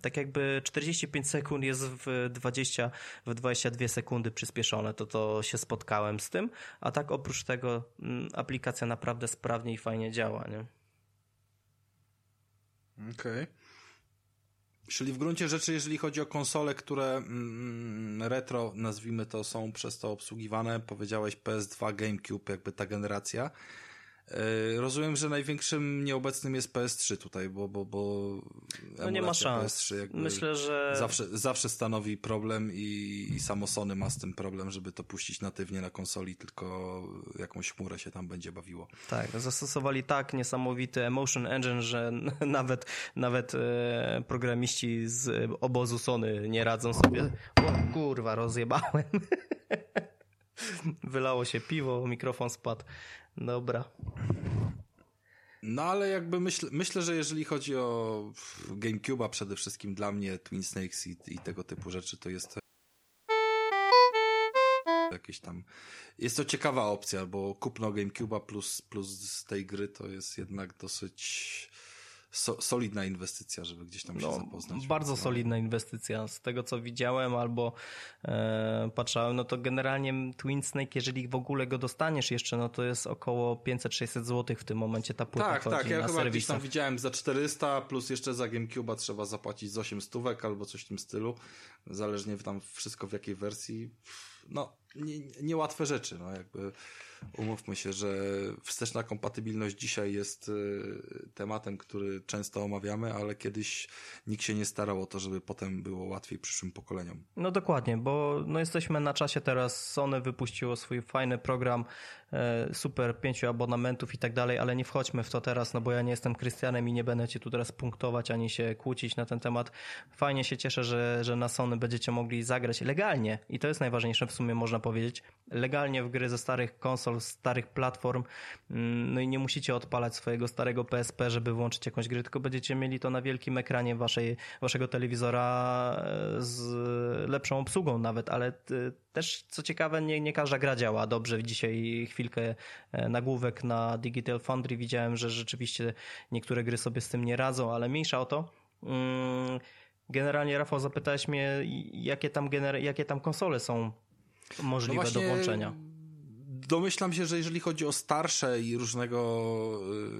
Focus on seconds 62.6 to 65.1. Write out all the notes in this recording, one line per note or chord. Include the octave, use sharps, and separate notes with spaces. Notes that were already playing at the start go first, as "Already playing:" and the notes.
A4
G4
B4
A4
C5
E4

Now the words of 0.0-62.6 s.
Tak jakby 45 sekund jest w 20, w 22 sekundy przyspieszone, to to się spotkałem z tym, a tak oprócz tego mm, aplikacja naprawdę sprawnie i fajnie działa, nie? Okej. Okay. Czyli w gruncie rzeczy, jeżeli chodzi o konsole, które mm, retro, nazwijmy to, są przez to obsługiwane, powiedziałeś PS2, GameCube, jakby ta generacja, rozumiem, że największym nieobecnym jest PS3 tutaj, bo, bo, bo no nie ma szans. PS3 Myślę, że zawsze, zawsze stanowi problem i, i samo Sony ma z tym problem, żeby to puścić natywnie na konsoli, tylko jakąś chmurę się tam będzie bawiło. Tak, zastosowali tak niesamowity Emotion Engine, że nawet, nawet e, programiści z obozu Sony nie radzą sobie. O kurwa, rozjebałem. Wylało się piwo, mikrofon spadł. Dobra. No ale jakby myśl, myślę, że jeżeli chodzi o GameCube'a przede wszystkim dla mnie Twin Snakes i, i, tego typu rzeczy, to jest to